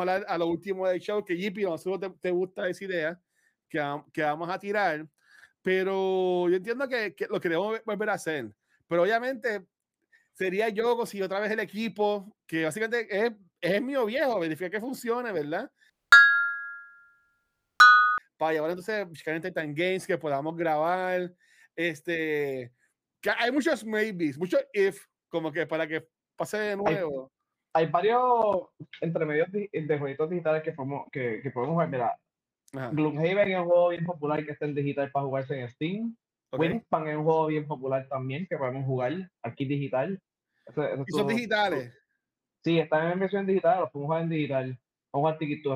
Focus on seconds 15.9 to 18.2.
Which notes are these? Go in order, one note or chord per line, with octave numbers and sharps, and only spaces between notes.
F6 G#6
D#6 F#6